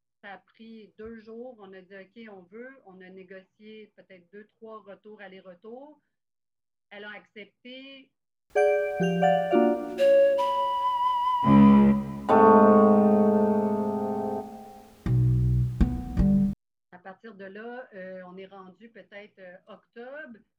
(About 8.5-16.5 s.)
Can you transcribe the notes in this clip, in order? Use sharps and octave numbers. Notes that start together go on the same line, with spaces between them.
G#4 D5 F#5 G6 D7
F3 G4 G6 F7
D5 F5 F#5 A6
A#3 D4 F4 F#4 D5 F5
C#5
B5
C#2
G#2 C3 A3
B1
B3
D3 G3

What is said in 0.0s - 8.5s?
ça a pris deux jours. On a dit OK, on veut. On a négocié peut-être deux, trois retours, aller-retour. Elle a accepté.